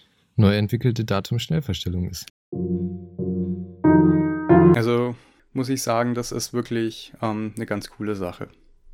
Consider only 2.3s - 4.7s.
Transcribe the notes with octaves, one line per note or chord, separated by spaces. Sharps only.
F#2 F3
F#2 F3
F2 D#3 F#3 D#4
F2 D#3 F#3 F4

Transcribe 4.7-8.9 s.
Also muss ich sagen, das ist wirklich ähm, eine ganz coole Sache.